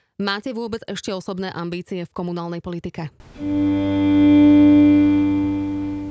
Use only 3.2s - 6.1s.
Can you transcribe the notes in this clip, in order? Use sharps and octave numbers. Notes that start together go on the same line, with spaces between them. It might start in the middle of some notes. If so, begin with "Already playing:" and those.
G2 D4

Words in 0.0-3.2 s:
Máte vôbec ešte osobné ambície v komunálnej politike?